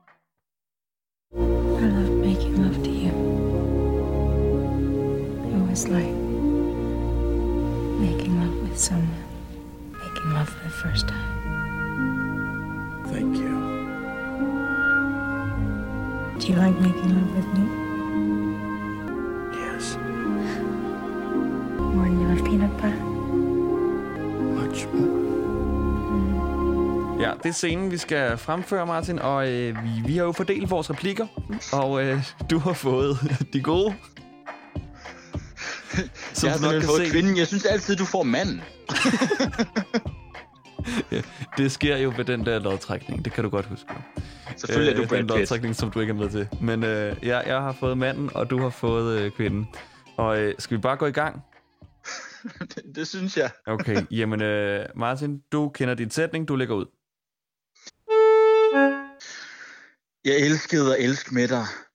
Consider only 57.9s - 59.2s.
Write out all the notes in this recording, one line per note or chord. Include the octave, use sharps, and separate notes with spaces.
A4
C#4